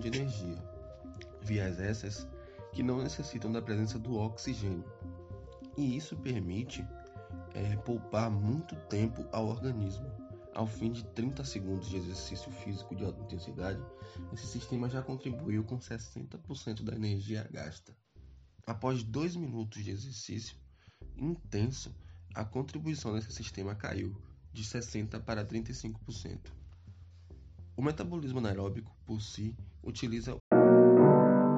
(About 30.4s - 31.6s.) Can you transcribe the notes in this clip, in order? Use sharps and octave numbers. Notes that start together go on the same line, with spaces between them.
B2 F#3 A#3 D#4 F#4
D3 G3 B3 D#4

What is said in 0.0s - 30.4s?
de energia. Vias essas que não necessitam da presença do oxigênio. E isso permite é, poupar muito tempo ao organismo. Ao fim de 30 segundos de exercício físico de alta intensidade, esse sistema já contribuiu com 60% da energia gasta. Após 2 minutos de exercício intenso, a contribuição desse sistema caiu de 60% para 35%. O metabolismo anaeróbico, por si, utiliza